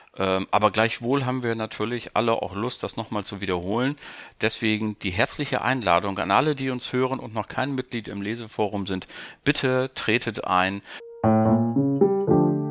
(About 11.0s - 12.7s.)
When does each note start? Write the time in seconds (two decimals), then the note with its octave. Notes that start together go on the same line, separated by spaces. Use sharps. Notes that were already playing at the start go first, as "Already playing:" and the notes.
Already playing: A#4
11.24 A2
11.45 A2
11.49 A#2
11.76 C#3
12.01 G3
12.27 D3 F3 A3 D4 G4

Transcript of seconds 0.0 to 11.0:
Ähm, aber gleichwohl haben wir natürlich alle auch Lust, das nochmal zu wiederholen. Deswegen die herzliche Einladung an alle, die uns hören und noch kein Mitglied im Leseforum sind. Bitte tretet ein